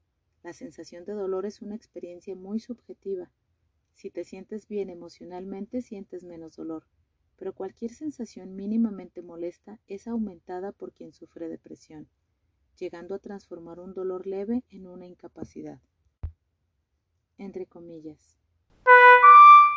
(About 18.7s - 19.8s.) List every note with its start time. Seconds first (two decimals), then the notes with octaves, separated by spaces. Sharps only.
18.87 B4
19.24 D6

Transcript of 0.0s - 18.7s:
La sensación de dolor es una experiencia muy subjetiva. Si te sientes bien emocionalmente, sientes menos dolor, pero cualquier sensación mínimamente molesta es aumentada por quien sufre depresión llegando a transformar un dolor leve en una incapacidad. entre comillas.